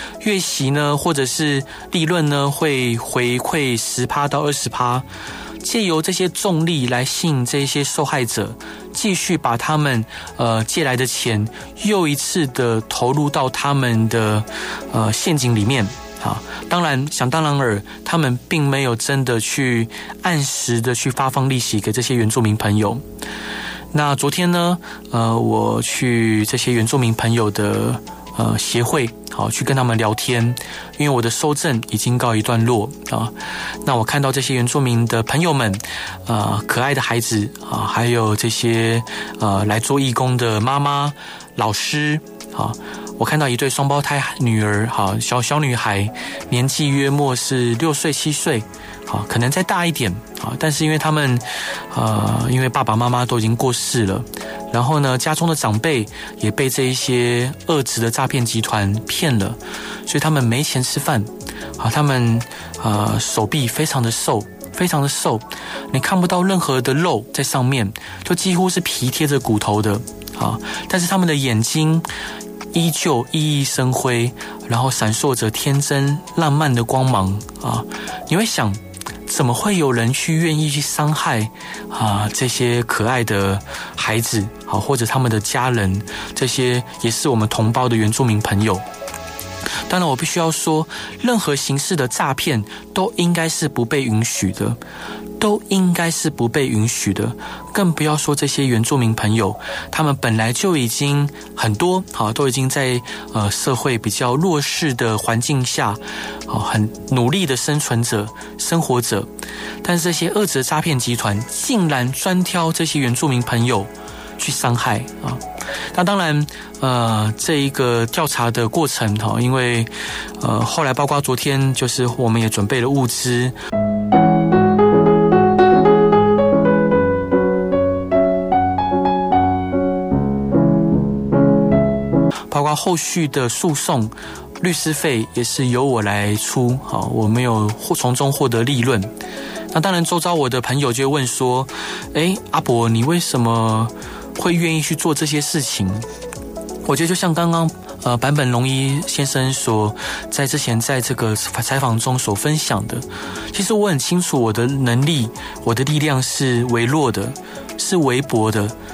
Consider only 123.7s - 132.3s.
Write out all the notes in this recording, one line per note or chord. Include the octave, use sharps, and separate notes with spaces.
G#2 E5
E3 G#3 C#4 F#5
G#2 F#4
G#4
E3 G#3 C#4
G#4
G#2 F#4
F#4
E3 G#3 C#4
G#4
G#2 G#4
C#5
E3 G#3 C#4
B4
F#2 B4
F#3 C#4 B4
F#2 C#5
F#3 C#4 E5
F#2 F#5
G#5
F#3 C#4
G#5
F#2 F#5
F#3 C#4
C#2
C#3 E3 G#3 C#4
C#2
C#3 E3 G#3 C#4
C#2 E5
C#3 E3 G#3 C#4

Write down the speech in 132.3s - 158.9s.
包括后续的诉讼，律师费也是由我来出，好，我没有从中获得利润。那当然，周遭我的朋友就问说：“诶，阿伯，你为什么会愿意去做这些事情？”我觉得就像刚刚。呃，坂本龙一先生所在之前在这个采访中所分享的，其实我很清楚我的能力，我的力量是微弱的，是微薄的，